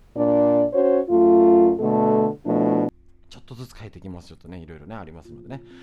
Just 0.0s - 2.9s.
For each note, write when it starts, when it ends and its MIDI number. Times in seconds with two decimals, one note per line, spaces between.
0.16 0.65 46
0.16 0.65 62
0.16 0.65 74
0.73 1.00 61
0.73 1.00 66
0.73 1.00 72
0.73 1.00 73
1.09 1.74 42
1.09 1.74 57
1.09 1.74 65
1.80 2.28 47
1.80 2.28 50
1.80 2.28 57
1.80 2.28 69
2.45 2.86 47
2.45 2.86 53
2.45 2.86 57
2.45 2.86 62
2.45 2.86 64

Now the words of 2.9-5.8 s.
ちょっとずつ変えていきます。ちょっとね、いろいろね、ありますのでね。